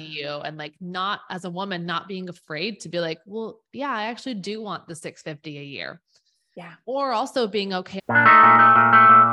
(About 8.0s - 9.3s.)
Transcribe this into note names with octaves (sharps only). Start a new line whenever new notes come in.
A#2
D4
A3 D#4
A#2
A3
A#2
A3
A#2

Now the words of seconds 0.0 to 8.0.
you? And like not as a woman not being afraid to be like well yeah i actually do want the 650 a year. Yeah. Or also being okay